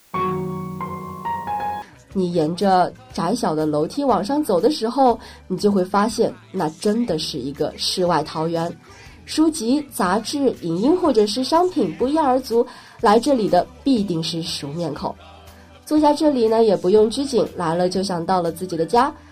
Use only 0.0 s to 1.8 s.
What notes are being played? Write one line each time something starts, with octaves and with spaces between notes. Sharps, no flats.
F#2 D#3 F#3 A#3 C#6
C6
A#5
G#5
G#5